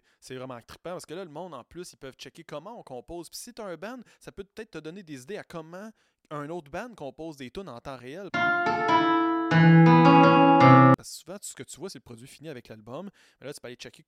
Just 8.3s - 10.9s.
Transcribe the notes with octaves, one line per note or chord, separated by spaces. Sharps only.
F4
A4
E4
E3
B3
C#4
C#4
C3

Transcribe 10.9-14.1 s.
Parce que souvent, ce que tu vois, c'est le produit fini avec l'album. Mais là, tu peux aller checker